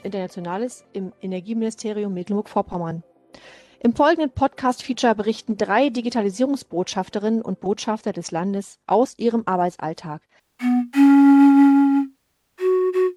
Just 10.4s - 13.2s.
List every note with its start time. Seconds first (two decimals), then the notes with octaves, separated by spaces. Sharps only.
10.61 B3
10.95 C#4
12.60 F#4
12.93 F#4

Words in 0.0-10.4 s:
Internationales im Energieministerium Mecklenburg-Vorpommern. Im folgenden Podcast-Feature berichten drei Digitalisierungsbotschafterinnen und Botschafter des Landes aus ihrem Arbeitsalltag,